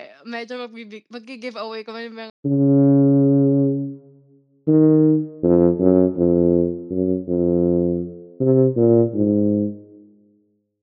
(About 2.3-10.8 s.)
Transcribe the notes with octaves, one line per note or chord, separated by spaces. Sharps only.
C#3
D#3
F2
F#2
F2
F#2
F2
C3
A#2
G#2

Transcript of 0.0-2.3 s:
medyo magbibig, mag-giveaway kami,